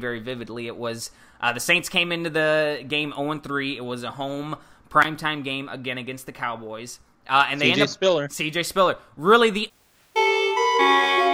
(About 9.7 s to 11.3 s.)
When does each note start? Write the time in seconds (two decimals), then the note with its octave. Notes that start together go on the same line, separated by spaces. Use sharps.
10.16 G4 A4
10.57 A#4 B5
10.79 C#4 F#4
11.19 F5